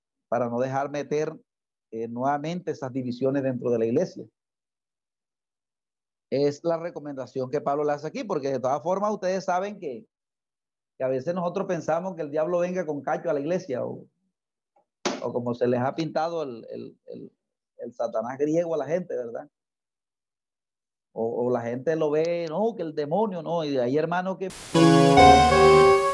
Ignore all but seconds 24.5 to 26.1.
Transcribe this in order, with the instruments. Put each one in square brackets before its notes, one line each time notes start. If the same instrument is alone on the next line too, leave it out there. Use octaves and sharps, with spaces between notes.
[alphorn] C#3 [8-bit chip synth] E3 B4 C#5
[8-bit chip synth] G1 D#2 C5 [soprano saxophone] F#5
[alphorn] G4 [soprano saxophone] C#5